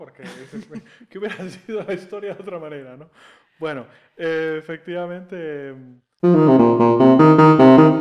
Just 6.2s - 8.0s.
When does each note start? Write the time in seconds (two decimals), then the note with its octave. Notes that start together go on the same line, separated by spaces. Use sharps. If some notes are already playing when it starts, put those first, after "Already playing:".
6.24 F3
6.35 D#3
6.48 C3
6.59 A#2
6.80 A#2
7.00 C3
7.19 D#3
7.38 D#3
7.59 C3
7.78 D#3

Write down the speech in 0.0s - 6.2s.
Porque que hubiera sido la historia de otra manera, ¿no? Bueno, eh, efectivamente